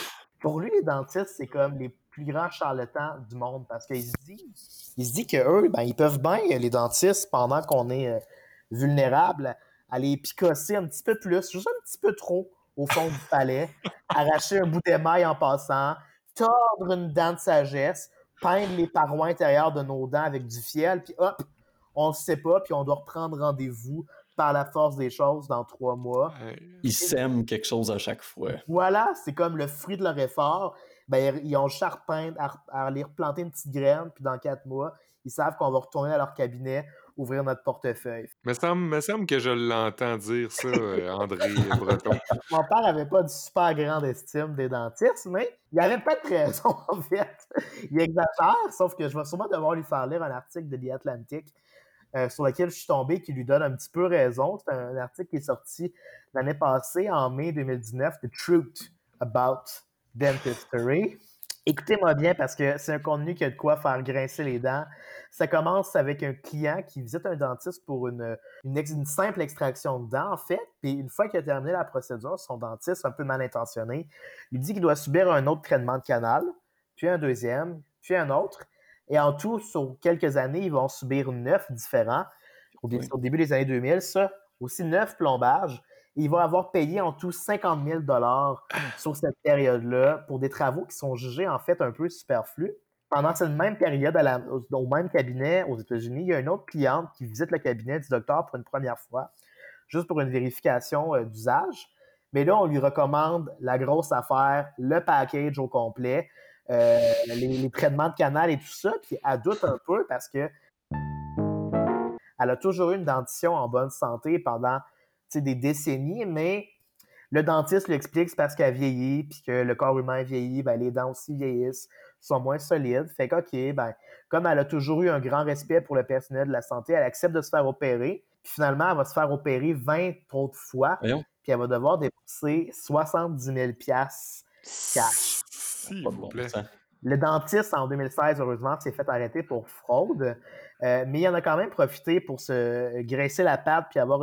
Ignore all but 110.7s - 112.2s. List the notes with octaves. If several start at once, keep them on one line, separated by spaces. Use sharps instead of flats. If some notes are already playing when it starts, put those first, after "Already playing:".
D2 A5
G#2 D#3 G#3
G2 E3 A3 C#4 E5
A#3 F4 F#4 G#4 A#4